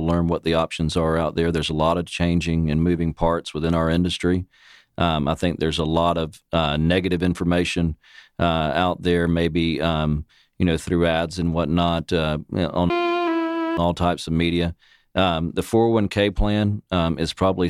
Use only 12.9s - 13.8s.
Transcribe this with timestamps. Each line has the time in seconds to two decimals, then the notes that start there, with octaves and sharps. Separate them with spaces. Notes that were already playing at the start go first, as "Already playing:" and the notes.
Already playing: F4
13.27 E4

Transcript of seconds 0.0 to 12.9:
learn what the options are out there. There's a lot of changing and moving parts within our industry. Um, I think there's a lot of uh, negative information uh, out there, maybe um, you know through ads and whatnot uh, on